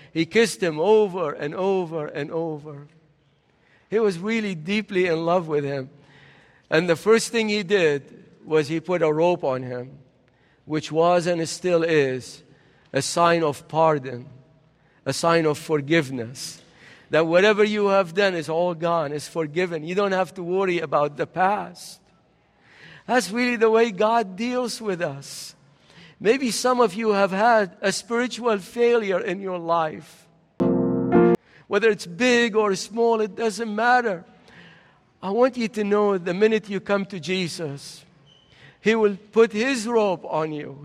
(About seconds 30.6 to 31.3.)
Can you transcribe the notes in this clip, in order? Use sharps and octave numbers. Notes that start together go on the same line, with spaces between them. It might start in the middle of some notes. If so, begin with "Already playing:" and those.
Already playing: C2 C3 F3 A#3 C5
F3 A#3 F4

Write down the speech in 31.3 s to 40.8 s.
Whether it's big or small, it doesn't matter. I want you to know the minute you come to Jesus, He will put His robe on you.